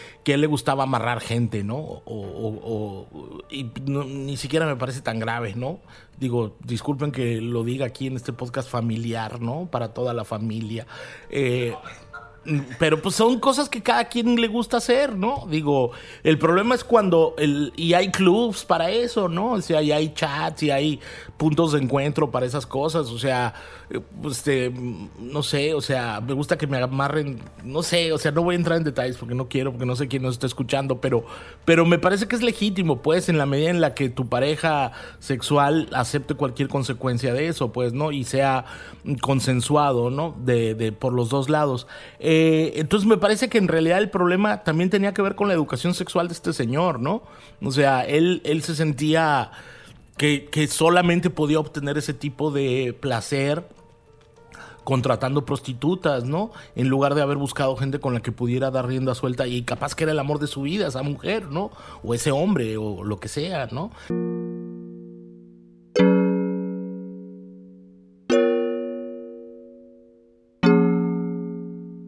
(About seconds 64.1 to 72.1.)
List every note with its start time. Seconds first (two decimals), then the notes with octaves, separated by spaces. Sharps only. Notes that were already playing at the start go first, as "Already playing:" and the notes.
Already playing: F3 A#3 F4 A#4
65.96 F#3 C#4 G#4 B4
68.30 B3 F4 A#4 C#5
70.63 F3 A#3 C#4 G#4